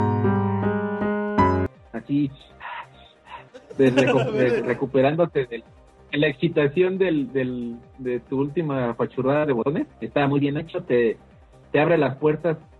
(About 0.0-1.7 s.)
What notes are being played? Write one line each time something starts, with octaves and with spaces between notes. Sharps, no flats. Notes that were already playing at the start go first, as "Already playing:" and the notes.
Already playing: G#2 B2 A#5
G3
G#3
G#3
F#2 B5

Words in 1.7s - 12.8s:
así de recu- de- recuperándote de la excitación del, del de tu última fachurrada de botones está muy bien hecho te te abre las puertas